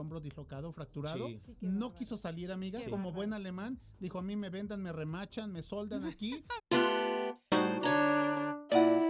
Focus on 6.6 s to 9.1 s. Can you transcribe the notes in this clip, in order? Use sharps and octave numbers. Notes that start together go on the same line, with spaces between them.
A3 B3 F4 G4 C6 F#6
A2 G3 D#4 F#4 C5
D3 D4 C#5 A#5
A#2 E4 D5 F#5